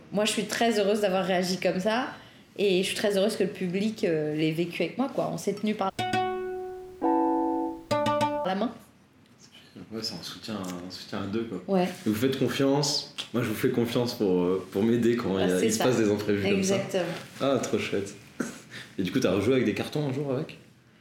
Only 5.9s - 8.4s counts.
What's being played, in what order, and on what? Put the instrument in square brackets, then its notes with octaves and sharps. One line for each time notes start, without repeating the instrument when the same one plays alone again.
[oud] F#4
F#4
[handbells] C#4 E4 B4 F#5 A5
[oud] D4
D4
D4